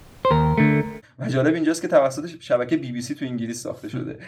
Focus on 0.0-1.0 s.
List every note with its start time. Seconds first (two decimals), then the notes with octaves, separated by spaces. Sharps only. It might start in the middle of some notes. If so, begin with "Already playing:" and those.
0.25 C5
0.31 D#2 A#4
0.58 D3 A3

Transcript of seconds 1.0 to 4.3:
و جالب اینجاست که توسط شبکه بی بی سی تو انگلیس ساخته شده.